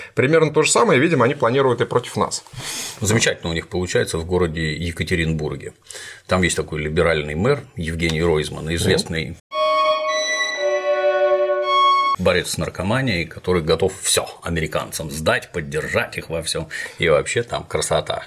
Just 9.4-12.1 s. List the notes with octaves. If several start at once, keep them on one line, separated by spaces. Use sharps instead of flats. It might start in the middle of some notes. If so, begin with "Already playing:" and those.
D#5 C#6
B6
F#4 D5
C#6